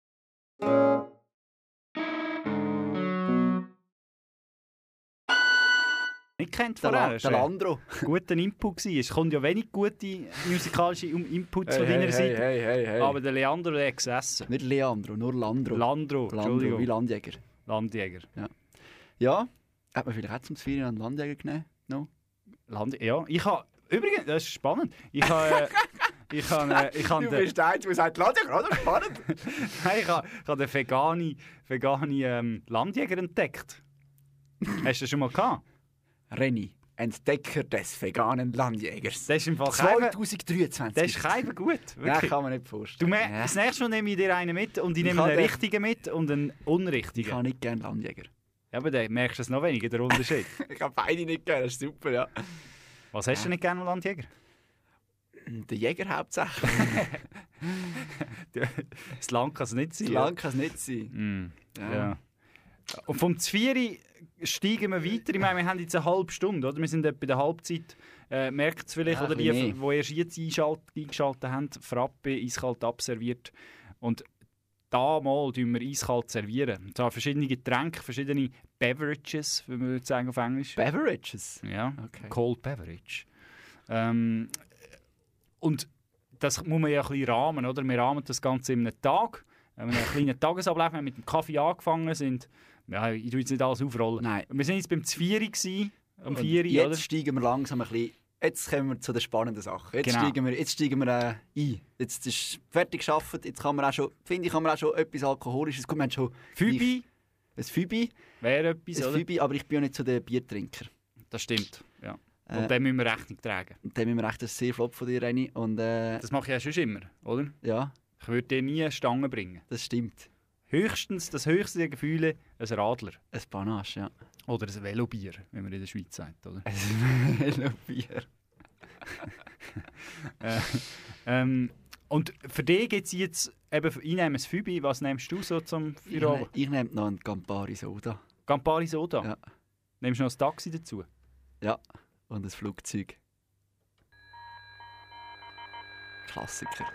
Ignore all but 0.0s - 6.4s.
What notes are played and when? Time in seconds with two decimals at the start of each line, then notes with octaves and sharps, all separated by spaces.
0.62 A#2 G#3 C#4 G#4
1.97 D#4 E4
2.46 G#2 D3
2.95 F#3
3.28 B2
5.29 B5 F#6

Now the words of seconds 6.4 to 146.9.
nicht kennt vorher. Der Landro. ein guter Input gewesen. Es kommt ja wenig gute musikalische Inputs von deiner Seite. hey, hey, hey. Aber der Leandro hat gesessen. Nicht Leandro, nur Landro. Landro, Landro, Entschuldigung. wie Landjäger. Landjäger. Ja, hat man vielleicht auch zum Zvieren einen Landjäger genommen? No? Land ja, ich habe... Übrigens, das ist spannend. Ich habe... Ich habe... Äh, ich habe den- der Einzige, der sagt, Landjäger, oder? Spannend. Nein, ich habe, ich habe den vegane, vegane ähm, Landjäger entdeckt. Hast du das schon mal gehabt? Renny, Entdecker des veganen Landjägers. Das ist im Fall kein... 2023. Das ist kein gut. Nein, Wirklich. kann man nicht vorstellen. Du, Ja. Das nächste Mal nehme ich dir einen mit und ich nehme Ich einen richtigen mit und einen Ich unrichtigen. habe nicht gerne Landjäger. Ja, aber dann merkst du es noch weniger, der Unterschied. Ich habe beide nicht gerne, das ist super, ja. Was hast du nicht gerne am Landjäger? Der Jäger hauptsächlich. Das Land kann es nicht sein. Das Land kann es nicht sein. Mm, Ja. ja. Und vom Zvieri steigen wir weiter. Ich meine, wir haben jetzt eine halbe Stunde, oder? Wir sind etwa bei der Halbzeit. Äh, Merkt es vielleicht, Ja, oder die, die erst jetzt eingeschaltet haben, Frappe eiskalt abserviert. Und da mal tun wir eiskalt servieren. Und zwar verschiedene Getränke, verschiedene Beverages, wie man würde sagen auf Englisch. Beverages? Ja, Okay. Cold Beverage. Ähm, und das muss man ja ein bisschen rahmen, oder? Wir rahmen das Ganze in einem Tag. Wir haben einen kleinen Tagesablauf, wir haben mit dem Kaffee angefangen, sind, ja, ich tue jetzt nicht alles aufrollen. Nein. Wir sind jetzt beim Zvieri gewesen, am Und 4 jetzt oder? steigen wir langsam ein bisschen. Jetzt kommen wir zu den spannenden Sachen. Jetzt Genau. steigen wir, jetzt steigen wir äh, ein. Jetzt ist fertig geschafft. Jetzt kann man auch schon, finde ich, kann man auch schon etwas Alkoholisches. Gut, wir haben schon Fübi ein Fübi, wäre etwas, ein oder? Fübi, aber ich bin ja nicht so der Biertrinker. Das stimmt. Äh, Und dem müssen wir Rechnung tragen. Und dem müssen wir echt das ist sehr flott von dir, Renny. Und äh, Das mache ich ja schon immer, oder? ja, Ich würde dir nie eine Stange bringen. das stimmt. Höchstens, das höchste der Gefühle, ein Radler. Ein Panache, ja. Oder ein Velobier, wie man in der Schweiz sagt, oder? Ein Bier. Äh, ähm, und für dich gibt es jetzt eben, ich nehme ein Fübi, was nimmst du so zum Ich, Feierabend? ich nehme noch einen Campari Soda. Campari Soda? Ja. Nimmst du noch ein Taxi dazu? Ja, und ein Flugzeug. Klassiker.